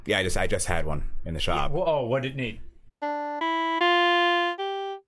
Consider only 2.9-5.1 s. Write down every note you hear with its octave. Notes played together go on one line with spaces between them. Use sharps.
D4
E4
F4
G4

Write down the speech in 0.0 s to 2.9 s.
Yeah, I just I just had one in the shop. Well, oh, what did it need?